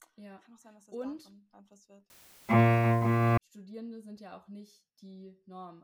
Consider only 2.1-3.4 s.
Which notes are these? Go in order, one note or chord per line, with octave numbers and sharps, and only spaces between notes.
A#2
A#2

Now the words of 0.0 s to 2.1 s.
Ja. kann auch sein, dass das Und- davon beeinflusst wird.